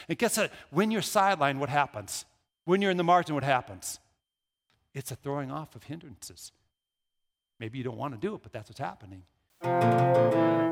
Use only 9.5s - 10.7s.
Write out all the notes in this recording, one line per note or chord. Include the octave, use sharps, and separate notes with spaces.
C3 F3
A#2 D3
A#2
C3
A#2 D3
A#2 D3 E3